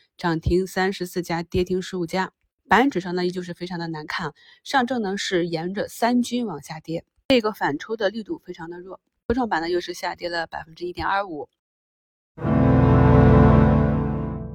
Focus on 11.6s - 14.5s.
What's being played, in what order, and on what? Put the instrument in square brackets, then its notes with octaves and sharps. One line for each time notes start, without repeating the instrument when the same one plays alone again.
[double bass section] B1 F2 D3 E3 A3 C4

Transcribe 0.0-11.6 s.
涨停三十四家，跌停十五家。板指上呢依旧是非常的难看，上证呢是沿着三均往下跌，这个反抽的力度非常的弱。科创板呢又是下跌了百分之一点二五。